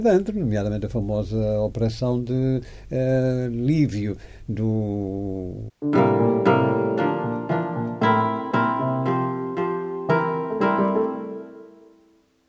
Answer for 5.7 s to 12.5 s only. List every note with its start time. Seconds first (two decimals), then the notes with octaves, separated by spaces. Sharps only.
5.82 D3
5.93 A2 C3 G3 A#3
6.20 A#2
6.45 A2 C3 G3 A#3
6.98 D3 F3 A#3 D4
7.23 A#2
7.49 E3 F3 A#3 D4
7.76 A#2
8.01 A2 C4 E4 A#4
8.53 A#2 C4 E4 A#4
8.79 C3
9.06 F3 C4 G4 C5
9.57 F3 C4 G4 C5
10.09 E3 C4 E4 A#4
10.50 A3
10.60 G3 C4 E4 A#4
10.78 G3
10.95 A3